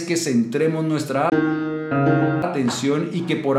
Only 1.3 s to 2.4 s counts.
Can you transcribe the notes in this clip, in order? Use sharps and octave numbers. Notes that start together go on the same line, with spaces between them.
D#3
C#3
D#3
D#3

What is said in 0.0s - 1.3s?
que centremos nuestra